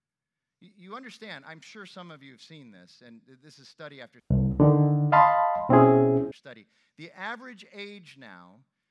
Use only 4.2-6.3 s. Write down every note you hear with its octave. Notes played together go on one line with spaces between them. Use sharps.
C2
D3 D#3
D#5 F5 A5 B5 C6
B2 C4 C#4 E4 G#4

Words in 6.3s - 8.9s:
study. The average age now